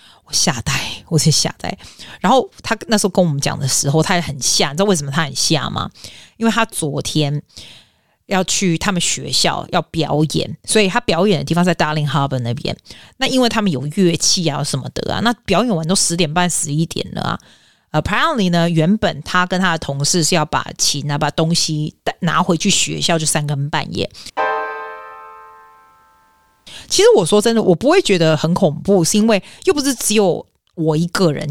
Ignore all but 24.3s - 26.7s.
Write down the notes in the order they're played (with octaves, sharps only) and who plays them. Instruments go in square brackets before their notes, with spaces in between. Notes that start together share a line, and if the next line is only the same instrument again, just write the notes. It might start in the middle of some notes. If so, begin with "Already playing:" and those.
[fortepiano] A4 C5 D#5 G5 A5 B5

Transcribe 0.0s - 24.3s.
我吓呆，我是吓呆。然后他那时候跟我们讲的时候，他也很吓，你知道为什么他很吓吗？因为他昨天。要去他们学校要表演，所以他表演的地方在 Darling Harbour 那边。那因为他们有乐器啊什么的啊，那表演完都十点半十一点了啊。Apparently 呢，原本他跟他的同事是要把琴啊把东西带拿回去学校，就三更半夜。